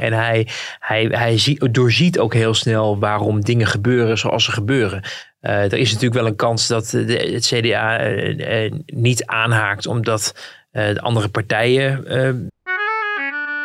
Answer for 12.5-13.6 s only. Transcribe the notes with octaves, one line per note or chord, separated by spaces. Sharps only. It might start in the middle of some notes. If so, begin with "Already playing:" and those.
F#4
G#4
A4
G#4
C#4
D4
D4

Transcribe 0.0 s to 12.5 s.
En hij, hij, hij ziet, doorziet ook heel snel waarom dingen gebeuren zoals ze gebeuren. Uh, er is natuurlijk wel een kans dat de, het CDA uh, uh, niet aanhaakt, omdat de andere partijen